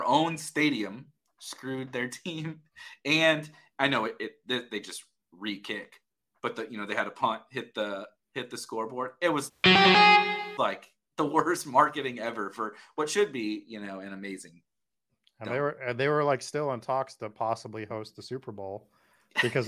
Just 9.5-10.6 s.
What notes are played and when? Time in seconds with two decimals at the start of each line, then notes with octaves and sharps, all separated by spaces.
9.66 F#3
9.75 G4
9.85 F#3
9.94 G#4